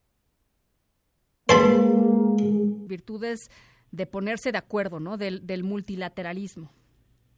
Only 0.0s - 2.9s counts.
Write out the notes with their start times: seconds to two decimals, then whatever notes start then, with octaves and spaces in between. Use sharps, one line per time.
1.49 G#3 A#3 B4 C5 A5 B5